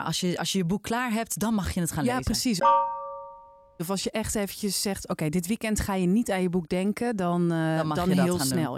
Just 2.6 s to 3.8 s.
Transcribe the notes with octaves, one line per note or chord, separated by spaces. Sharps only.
C#5 A#5 D6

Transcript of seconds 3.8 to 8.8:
Of als je echt eventjes zegt, oké, okay, dit weekend ga je niet aan je boek denken, dan, dan, mag dan je heel dat snel doen.